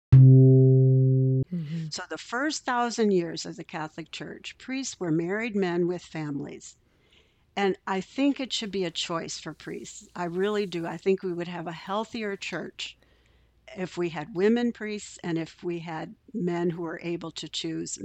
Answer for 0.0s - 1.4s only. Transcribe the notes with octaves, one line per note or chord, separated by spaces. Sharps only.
C3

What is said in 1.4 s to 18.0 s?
Mm-hmm. So, the first thousand years of the Catholic Church, priests were married men with families. And I think it should be a choice for priests. I really do. I think we would have a healthier church if we had women priests and if we had men who were able to choose